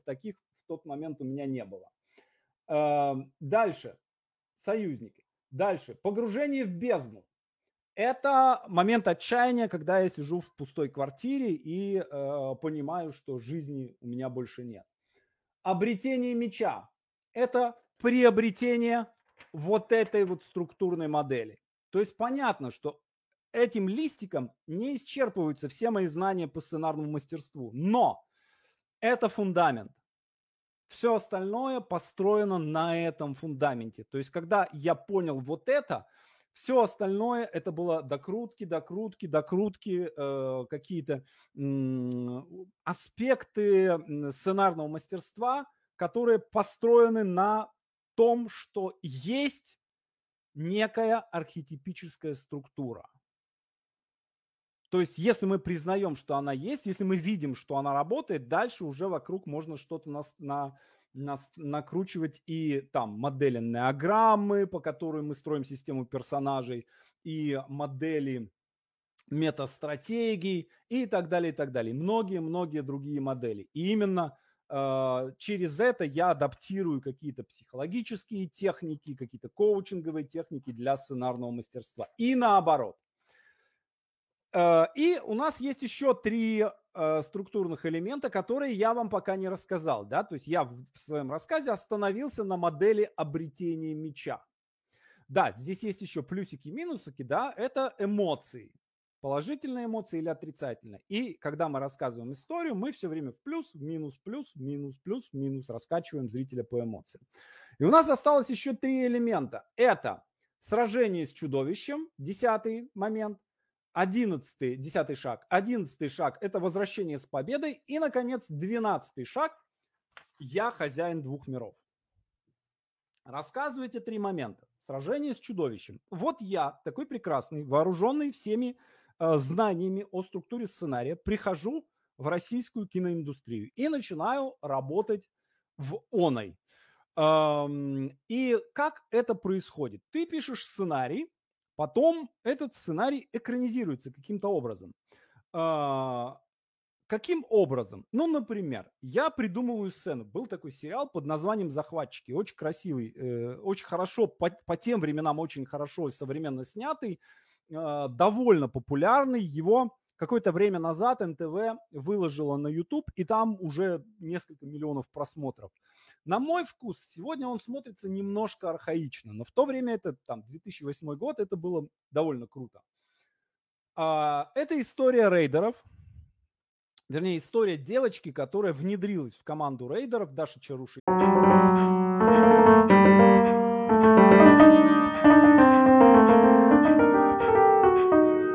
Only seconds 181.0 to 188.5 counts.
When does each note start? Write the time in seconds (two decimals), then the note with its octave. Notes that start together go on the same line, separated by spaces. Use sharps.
181.08 F#3
181.21 G3
181.35 F#3
181.43 G3
181.50 F#3
182.20 A3
182.27 A#3
182.35 A3
182.43 A#3
182.51 A3
182.58 A#3
182.66 A3
182.90 G3
183.05 G3
183.19 A#3
183.89 A3
184.03 A3
184.17 G3
184.31 G3
184.40 D#4
184.46 D4
184.60 D#4
185.24 D4
185.30 D#4
185.44 D4
185.58 C4
185.86 C4
186.01 A#3
186.14 A3
186.29 A#3
186.43 C4
186.71 D4
186.85 D#4
186.99 A#4
187.14 G4
187.40 A#4
187.48 A4
187.55 G4
187.83 F#4
188.12 D#4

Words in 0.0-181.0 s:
таких в тот момент у меня не было. Эм, дальше, союзники. Дальше, погружение в бездну. Это момент отчаяния, когда я сижу в пустой квартире и э, понимаю, что жизни у меня больше нет. Обретение меча– это приобретение вот этой вот структурной модели. То есть понятно, что этим листиком не исчерпываются все мои знания по сценарному мастерству, но это фундамент. Все остальное построено на этом фундаменте. То есть, когда я понял вот это, все остальное это было докрутки, докрутки, докрутки, э, какие-то э, аспекты сценарного мастерства, которые построены на том, что есть некая архетипическая структура. То есть, если мы признаем, что она есть, если мы видим, что она работает, дальше уже вокруг можно что-то на, на нас, накручивать и там модели неограммы, по которым мы строим систему персонажей, и модели метастратегий и так далее, и так далее. Многие-многие другие модели. И именно э, через это я адаптирую какие-то психологические техники, какие-то коучинговые техники для сценарного мастерства. И наоборот. Э, и у нас есть еще три э, структурных элемента, которые я вам пока не рассказал. Да? То есть я в своем рассказе остановился на модели обретения меча. Да, здесь есть еще плюсики и минусики, да, это эмоции. Положительные эмоции или отрицательные. И когда мы рассказываем историю, мы все время в плюс, в минус, плюс, минус, плюс, минус раскачиваем зрителя по эмоциям. И у нас осталось еще три элемента. Это сражение с чудовищем, десятый момент. Одиннадцатый, десятый шаг. Одиннадцатый шаг– это возвращение с победой. И, наконец, двенадцатый шаг– я хозяин двух миров. Рассказывайте три момента. Сражение с чудовищем. Вот я, такой прекрасный, вооруженный всеми э, знаниями о структуре сценария, прихожу в российскую киноиндустрию и начинаю работать в оной. Эм, и как это происходит? Ты пишешь сценарий, Потом этот сценарий экранизируется каким-то образом. А, каким образом? Ну, например, я придумываю сцену. Был такой сериал под названием «Захватчики». Очень красивый, э, очень хорошо, по, по тем временам очень хорошо и современно снятый, э, довольно популярный. Его какое-то время назад НТВ выложила на YouTube, и там уже несколько миллионов просмотров. На мой вкус, сегодня он смотрится немножко архаично, но в то время, это там 2008 год, это было довольно круто. А, это история рейдеров, вернее, история девочки, которая внедрилась в команду рейдеров, Даша Чаруша